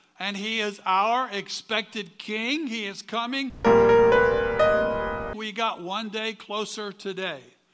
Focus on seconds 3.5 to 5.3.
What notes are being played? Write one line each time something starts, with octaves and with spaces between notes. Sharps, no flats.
A#1 A#2 G3 A#3 A#4
A#4
B4
D#5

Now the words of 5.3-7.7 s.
We got one day closer today,